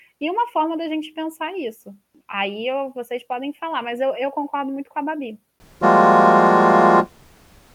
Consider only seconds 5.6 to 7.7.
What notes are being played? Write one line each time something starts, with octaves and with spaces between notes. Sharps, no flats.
F3 G3 G#3 A#3 F4 F#4